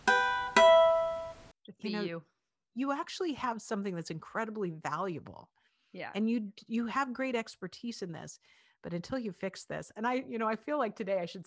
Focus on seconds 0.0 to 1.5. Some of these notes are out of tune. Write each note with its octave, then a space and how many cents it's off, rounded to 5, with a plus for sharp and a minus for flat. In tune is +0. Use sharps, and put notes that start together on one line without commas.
B4 +0 G5 +0
E5 +0 B5 +0